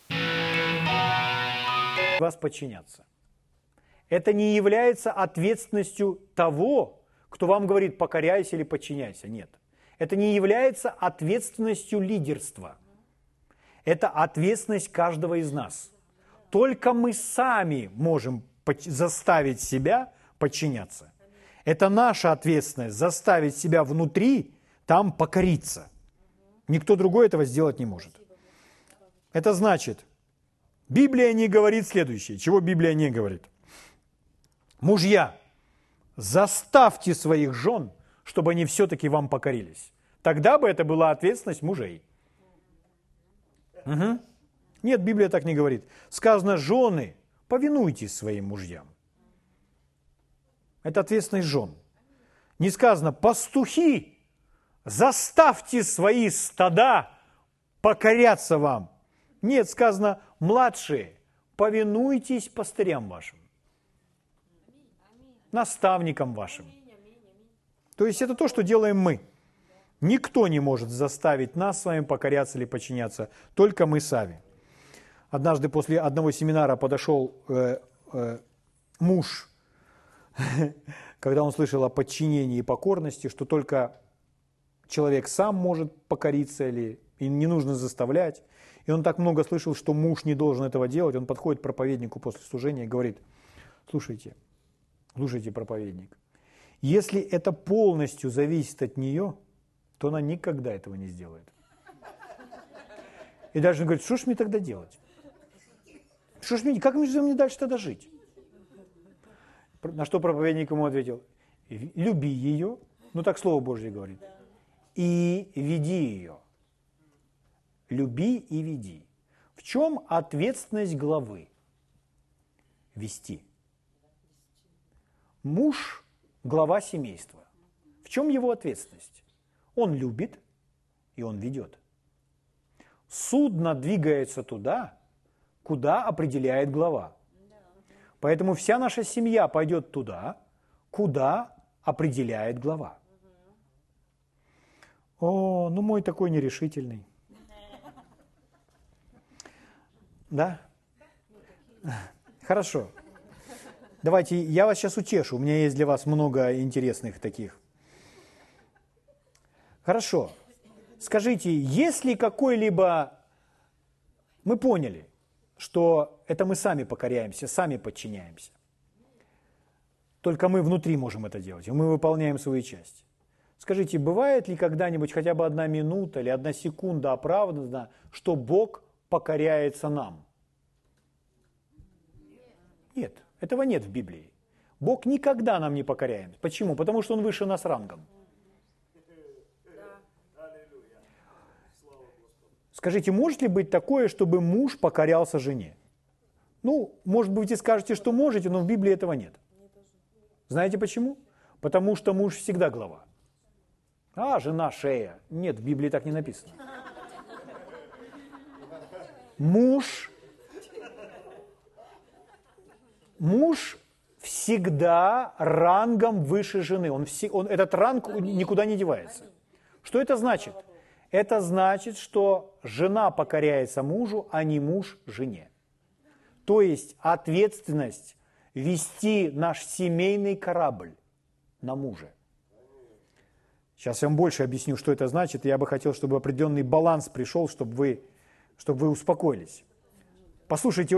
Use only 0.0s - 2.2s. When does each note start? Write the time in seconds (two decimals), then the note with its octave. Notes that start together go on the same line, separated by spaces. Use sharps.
0.11 E3 C#4
0.53 B4 C#7 E7
0.86 F#4 D#5 F#5 A#5
1.64 B5 D#6
1.96 C#5 G#5 A5 C7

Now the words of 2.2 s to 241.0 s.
вас подчиняться это не является ответственностью того, кто вам говорит покоряйся или подчиняйся. Нет. Это не является ответственностью лидерства. Это ответственность каждого из нас. Только мы сами можем заставить себя подчиняться. Это наша ответственность заставить себя внутри там покориться. Никто другой этого сделать не может. Это значит, Библия не говорит следующее. Чего Библия не говорит? Мужья, заставьте своих жен, чтобы они все-таки вам покорились. Тогда бы это была ответственность мужей. Угу. Нет, Библия так не говорит. Сказано, жены, повинуйтесь своим мужьям. Это ответственность жен. Не сказано, пастухи, заставьте свои стада покоряться вам. Нет, сказано, младшие, повинуйтесь пастырям вашим, наставникам вашим. То есть это то, что делаем мы. Никто не может заставить нас с вами покоряться или подчиняться, только мы сами. Однажды после одного семинара подошел э, э, муж, когда он слышал о подчинении и покорности, что только человек сам может покориться или и не нужно заставлять. И он так много слышал, что муж не должен этого делать. Он подходит к проповеднику после служения и говорит, слушайте, слушайте, проповедник, если это полностью зависит от нее, то она никогда этого не сделает. И даже говорит, что ж мне тогда делать? Что ж мне, как мне дальше тогда жить? На что проповедник ему ответил, люби ее, ну так Слово Божье говорит, и веди ее. Люби и веди. В чем ответственность главы? Вести. Муж– глава семейства. В чем его ответственность? Он любит и он ведет. Судно двигается туда, куда определяет глава. Поэтому вся наша семья пойдет туда, куда определяет глава. О, ну мой такой нерешительный. Да? Хорошо. Давайте, я вас сейчас утешу. У меня есть для вас много интересных таких. Хорошо. Скажите, есть ли какой-либо... Мы поняли, что это мы сами покоряемся, сами подчиняемся. Только мы внутри можем это делать, и мы выполняем свою часть. Скажите, бывает ли когда-нибудь хотя бы одна минута или одна секунда оправдана, что Бог покоряется нам? Нет, этого нет в Библии. Бог никогда нам не покоряет. Почему? Потому что Он выше нас рангом. Скажите, может ли быть такое, чтобы муж покорялся жене? Ну, может быть, вы скажете, что можете, но в Библии этого нет. Знаете почему? Потому что муж всегда глава. А, жена шея. Нет, в Библии так не написано. Муж, муж всегда рангом выше жены. Он, он, этот ранг никуда не девается. Что это значит? Это значит, что жена покоряется мужу, а не муж жене. То есть ответственность вести наш семейный корабль на муже. Сейчас я вам больше объясню, что это значит. Я бы хотел, чтобы определенный баланс пришел, чтобы вы, чтобы вы успокоились. Послушайте